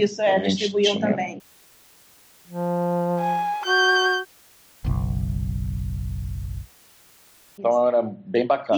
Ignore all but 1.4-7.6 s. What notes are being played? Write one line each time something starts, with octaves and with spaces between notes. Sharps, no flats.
F3
G#5
F#4 G6
F#1 B1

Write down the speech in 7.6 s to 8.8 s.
Então isso. era bem bacana.